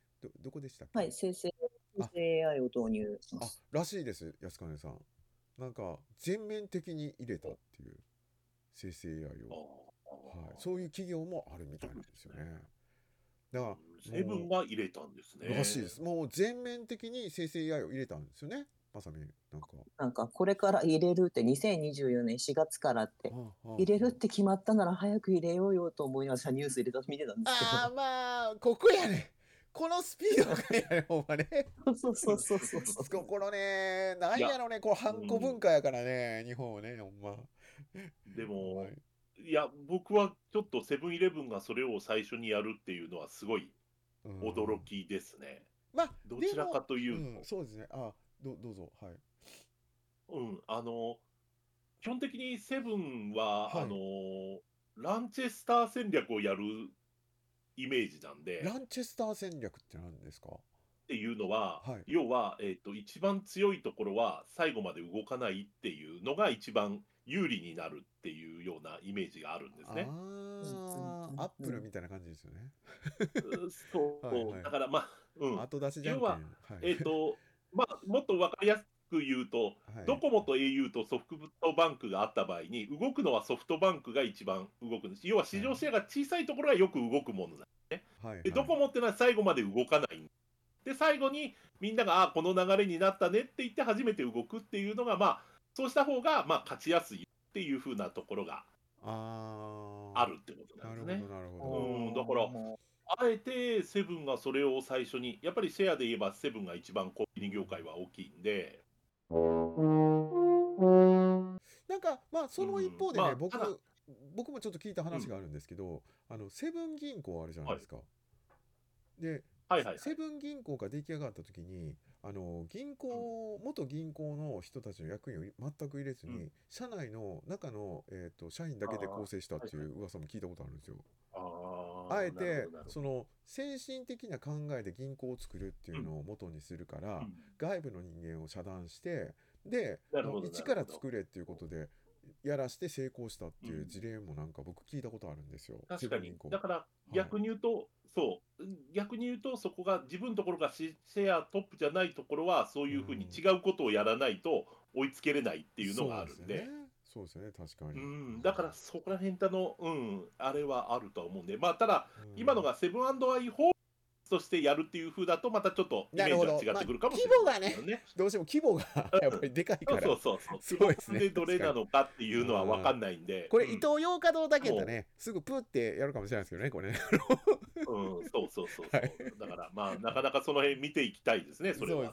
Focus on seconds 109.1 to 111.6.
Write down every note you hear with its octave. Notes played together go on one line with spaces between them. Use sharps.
E2
D#3
F4
F#3